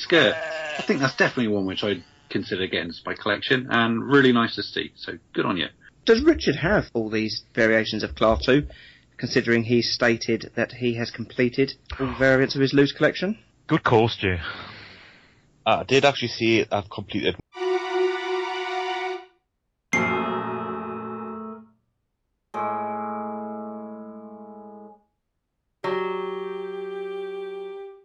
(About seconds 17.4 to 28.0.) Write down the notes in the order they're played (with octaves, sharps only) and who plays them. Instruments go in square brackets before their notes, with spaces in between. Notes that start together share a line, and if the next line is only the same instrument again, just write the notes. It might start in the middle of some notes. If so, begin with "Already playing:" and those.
[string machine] F4 F#4 F#5 A#5 B5 D6
[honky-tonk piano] F#2 A#2 F3 [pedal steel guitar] A3 G#4 A#4 [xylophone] C7
[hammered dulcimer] A2 G#3
[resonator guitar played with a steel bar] F#3 [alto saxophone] G4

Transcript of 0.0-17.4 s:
skirt, I think that's definitely one which I'd consider getting my collection, and really nice to see. So good on you. Does Richard have all these variations of Klaatu, considering he stated that he has completed all variants of his loose collection? Good call, Stu. I did actually say I've completed